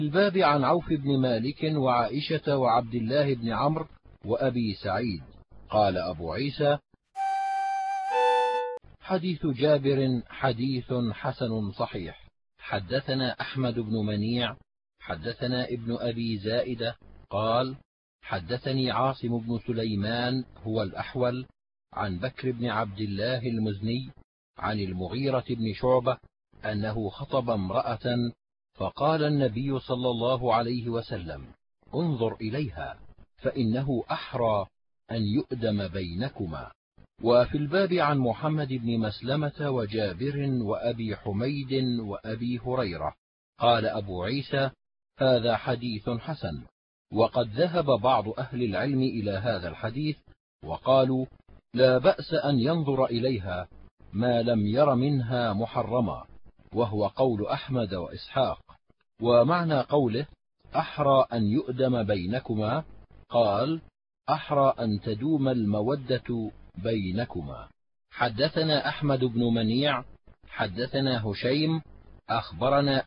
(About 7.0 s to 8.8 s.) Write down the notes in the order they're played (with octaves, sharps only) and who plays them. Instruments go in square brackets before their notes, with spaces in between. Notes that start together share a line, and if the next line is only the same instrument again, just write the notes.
[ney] G5
[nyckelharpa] B4 A5